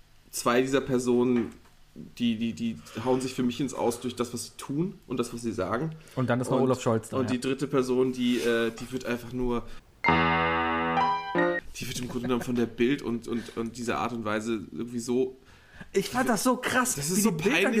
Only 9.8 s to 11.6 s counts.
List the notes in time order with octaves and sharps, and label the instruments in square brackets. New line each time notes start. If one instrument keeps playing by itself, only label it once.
[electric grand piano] E2 A#5 C7
G5 B5
F3 D4 A#6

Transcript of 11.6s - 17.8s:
die wird im Grunde genommen von der Bild und, und, und dieser Art und Weise irgendwie so Ich fand das so krass, Das wie so die Bild dann peinlich.